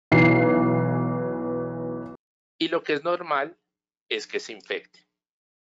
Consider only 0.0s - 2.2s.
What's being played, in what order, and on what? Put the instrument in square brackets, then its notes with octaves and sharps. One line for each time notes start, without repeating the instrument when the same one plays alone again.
[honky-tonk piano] B1 E3 C7